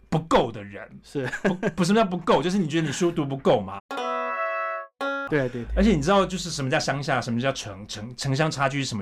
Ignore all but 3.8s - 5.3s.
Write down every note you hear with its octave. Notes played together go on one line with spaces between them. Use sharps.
C#4
B3 F#4 C#5 E5
C#4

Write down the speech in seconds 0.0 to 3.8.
不够的人是不不什么叫不够？就是你觉得你书读不够嘛？